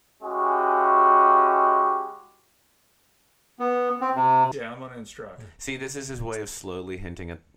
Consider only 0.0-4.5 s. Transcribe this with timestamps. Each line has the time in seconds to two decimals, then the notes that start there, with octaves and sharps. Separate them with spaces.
0.23 G#3 C#4 E4 F#4 G4
3.59 B3
4.01 C4
4.16 C3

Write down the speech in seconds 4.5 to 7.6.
yeah, I'm gonna instruct. See, this is his way of slowly hinting at